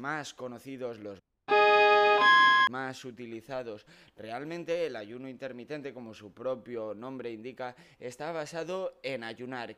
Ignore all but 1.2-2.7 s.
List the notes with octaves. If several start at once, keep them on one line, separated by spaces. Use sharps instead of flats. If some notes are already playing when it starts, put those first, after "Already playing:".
G#4 D#5
C6 G#6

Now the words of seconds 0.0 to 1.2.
más conocidos, los